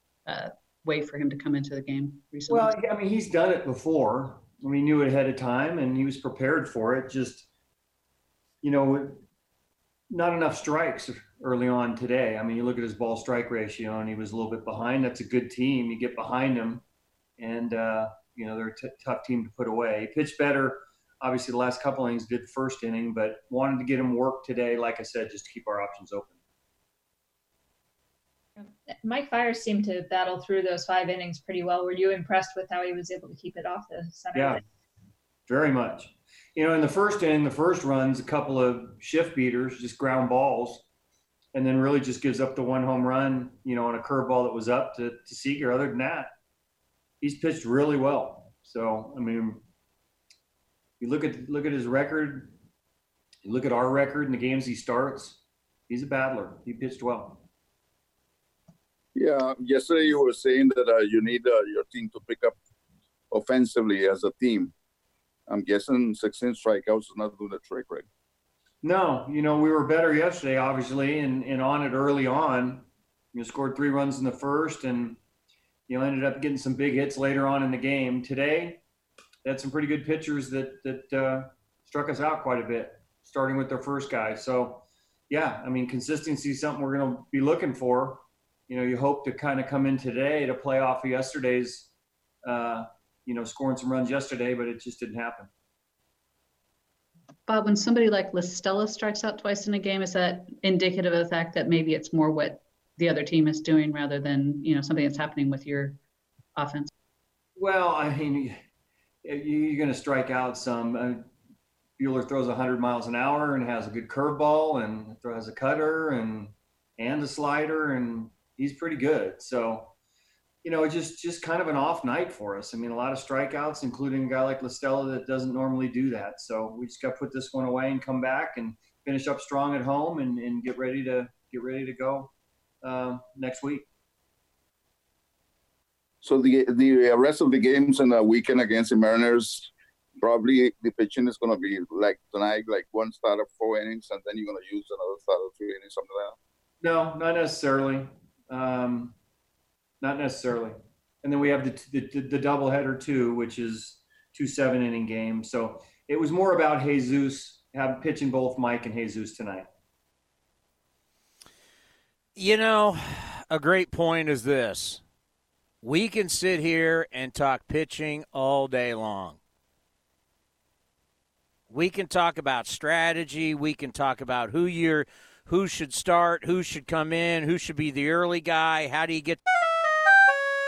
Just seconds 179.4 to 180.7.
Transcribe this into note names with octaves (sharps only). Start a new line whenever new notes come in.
F#5
F5
E5
D#5
G5
C#5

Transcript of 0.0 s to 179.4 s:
uh, way for him to come into the game recently? Well, I mean, he's done it before. We knew it ahead of time, and he was prepared for it. Just, you know, not enough strikes early on today. I mean, you look at his ball strike ratio, and he was a little bit behind. That's a good team. You get behind him, and uh, you know they're a t- tough team to put away. He pitched better. Obviously, the last couple innings did first inning, but wanted to get him work today. Like I said, just to keep our options open. Mike Fiers seemed to battle through those five innings pretty well. Were you impressed with how he was able to keep it off the center? Yeah, very much. You know, in the first inning, the first runs, a couple of shift beaters, just ground balls, and then really just gives up the one home run, you know, on a curveball that was up to, to Seager. Other than that, he's pitched really well. So, I mean, you look at look at his record, you look at our record in the games he starts, he's a battler. He pitched well. Yeah, yesterday you were saying that uh, you need uh, your team to pick up offensively as a team. I'm guessing 16 strikeouts is not doing the trick, right? No, you know, we were better yesterday, obviously, and, and on it early on. You know, scored three runs in the first and, you know, ended up getting some big hits later on in the game. Today, they had some pretty good pitchers that, that uh, struck us out quite a bit, starting with their first guy. So, yeah, I mean, consistency is something we're going to be looking for. You know, you hope to kind of come in today to play off of yesterday's uh, you know, scoring some runs yesterday, but it just didn't happen. Bob, when somebody like La Stella strikes out twice in a game, is that indicative of the fact that maybe it's more what the other team is doing rather than you know something that's happening with your offense? Well, I mean, you're going to strike out some. Uh, Buehler throws 100 miles an hour and has a good curveball and throws a cutter and and a slider and he's pretty good. So, you know, just just kind of an off night for us. I mean, a lot of strikeouts, including a guy like La Stella that doesn't normally do that. So we just got to put this one away and come back and finish up strong at home and, and get ready to get ready to go uh, next week. So the the rest of the games in the weekend against the Mariners, probably the pitching is going to be like tonight, like one start of four innings, and then you're going to use another start of three innings, something like that. No, not necessarily. Um, not necessarily. And then we have the the, the doubleheader too, which is two seven inning games. So it was more about Jesus have pitching both Mike and Jesus tonight. You know, a great point is this. We can sit here and talk pitching all day long. We can talk about strategy. We can talk about who you're who should start, who should come in, who should be the early guy, how do you get